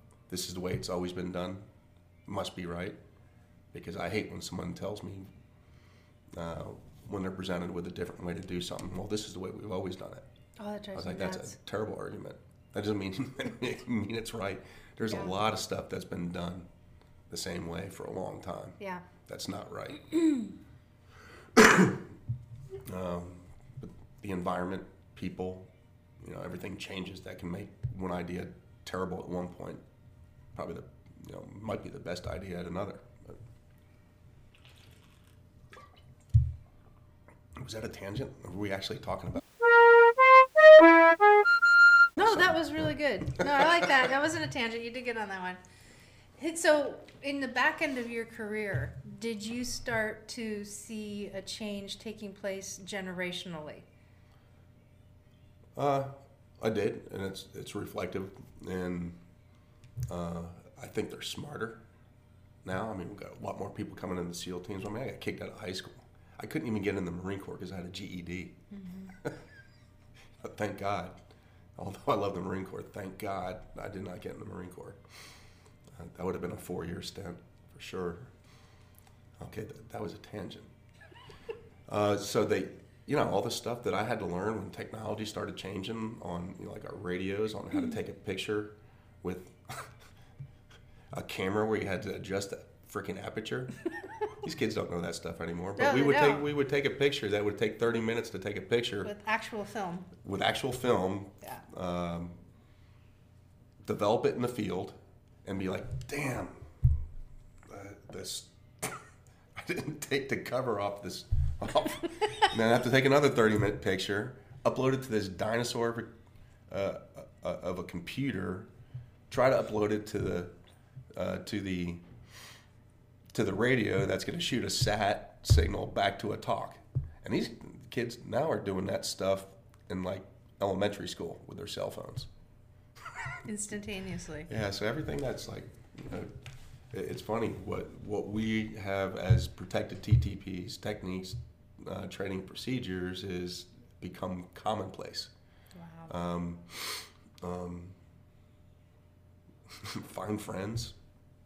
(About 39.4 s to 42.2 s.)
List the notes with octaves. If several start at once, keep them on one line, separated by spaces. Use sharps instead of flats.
A#4
C5
D#5
E4
G#4
F6
F6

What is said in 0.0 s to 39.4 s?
this is the way it's always been done, must be right. Because I hate when someone tells me uh, when they're presented with a different way to do something. Well, this is the way we've always done it. oh, that I drives was me like, nuts. that's a terrible argument. That doesn't mean mean it's right. There's Yeah. a lot of stuff that's been done the same way for a long time. yeah. That's not right. um, but the environment, people, you know, everything changes. That can make one idea terrible at one point. Probably the, you know, might be the best idea at another. But. Was that a tangent? Or were we actually talking about?